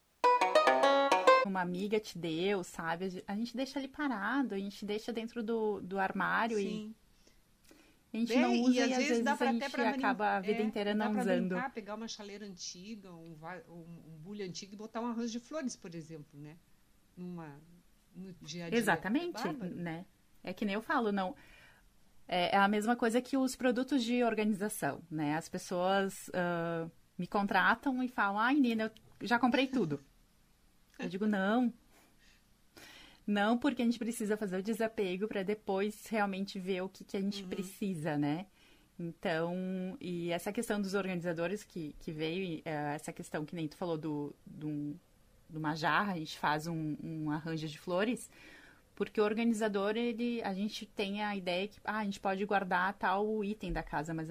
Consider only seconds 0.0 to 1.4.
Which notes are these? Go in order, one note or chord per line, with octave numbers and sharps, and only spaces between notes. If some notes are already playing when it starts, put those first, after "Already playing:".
B4
F#3
D#5
C3
C#4
F#3
C5